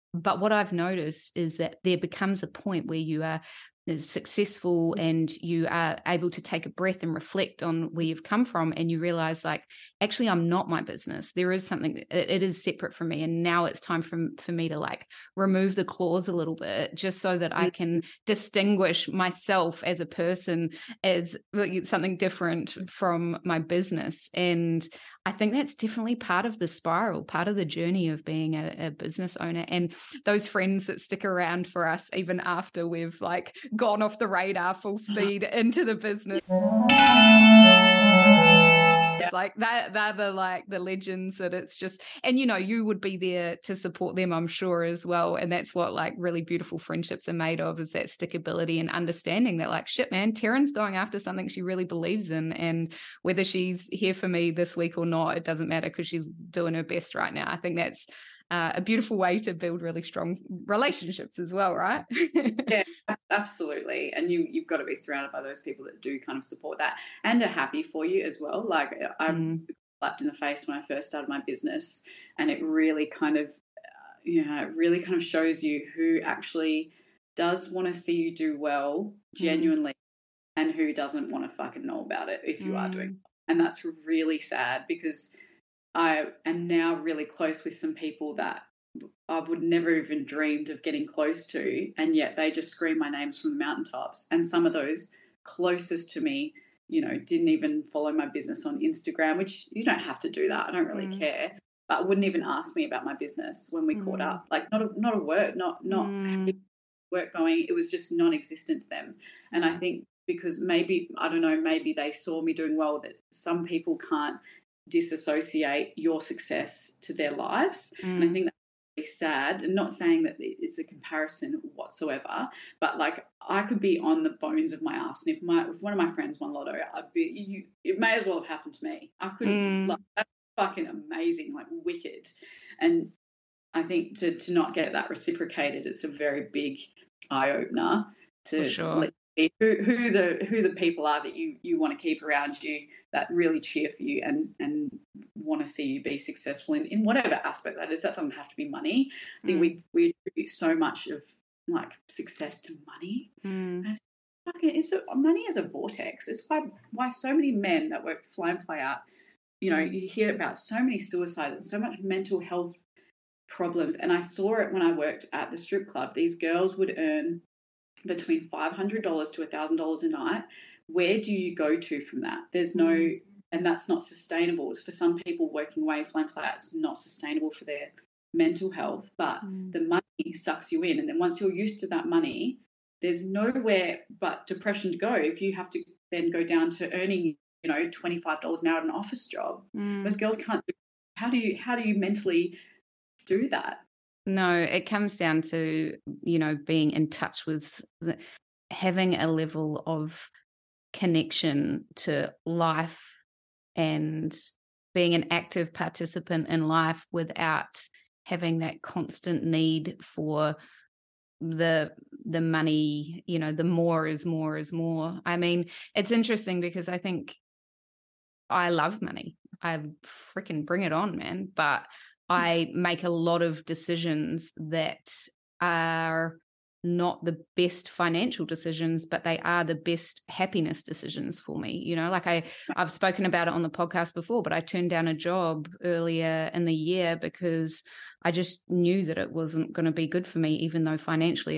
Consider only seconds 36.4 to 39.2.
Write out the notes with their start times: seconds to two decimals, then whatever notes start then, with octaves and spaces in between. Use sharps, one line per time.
36.50 F#3
36.60 G#3
36.70 A3
36.80 B3
36.90 C#4 A4
36.98 B4
37.07 B3 A4
37.14 A3
37.39 A3
37.63 F#3
38.01 G#3
38.12 F#3
38.24 G#3
38.37 E3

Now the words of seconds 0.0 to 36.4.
but what i've noticed is that there becomes a point where you are is successful mm-hmm. and you are able to take a breath and reflect on where you've come from and you realize like actually i'm not my business. There is something it, it is separate from me. And now it's time for, for me to like remove the claws a little bit just so that i can mm-hmm. distinguish myself as a person as something different mm-hmm. from my business. And I think that's definitely part of the spiral, part of the journey of being a, a, business owner. And those friends that stick around for us even after we've like gone off the radar full speed into the business.